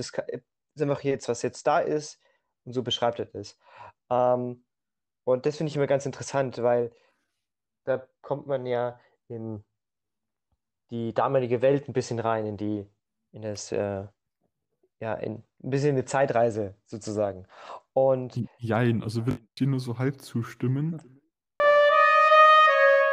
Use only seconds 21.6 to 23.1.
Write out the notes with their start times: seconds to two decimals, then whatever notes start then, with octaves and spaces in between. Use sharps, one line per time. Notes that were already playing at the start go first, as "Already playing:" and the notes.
Already playing: D5
21.91 D#5
22.29 D#5
22.68 C#5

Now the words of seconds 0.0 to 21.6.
Das kann, ist einfach jetzt, was jetzt da ist und so beschreibt er das. Ähm, und das finde ich immer ganz interessant, weil da kommt man ja in die damalige Welt ein bisschen rein, in die, in das, äh, ja, in ein bisschen eine Zeitreise sozusagen. Und Jein, also würde ich dir nur so halb zustimmen.